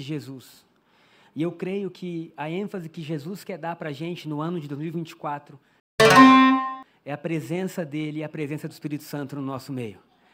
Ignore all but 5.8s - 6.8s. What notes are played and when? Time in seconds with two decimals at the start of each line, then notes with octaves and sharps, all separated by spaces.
6.00 A3
6.05 G3
6.10 F#3
6.16 C4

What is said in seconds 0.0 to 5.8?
Jesus. E eu creio que a ênfase que Jesus quer dar para a gente no ano de 2024